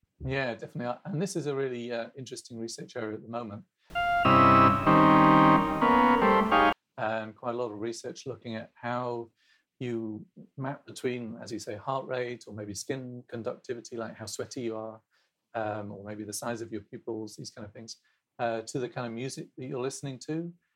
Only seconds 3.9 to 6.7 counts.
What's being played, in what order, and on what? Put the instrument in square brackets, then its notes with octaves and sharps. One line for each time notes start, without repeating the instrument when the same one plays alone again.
[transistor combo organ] F5
G2 C3 C#4 E4 D#5 E6
D#3 G3 C4 C#4 D#4
A#3 B3 C#4
G3 A3 C5
D#4 G4 G#4 C#5 F5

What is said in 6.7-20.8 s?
and quite a lot of research looking at how you map between, as you say, heart rate or maybe skin conductivity, like how sweaty you are, um, or maybe the size of your pupils, these kind of things, uh, to the kind of music that you're listening to.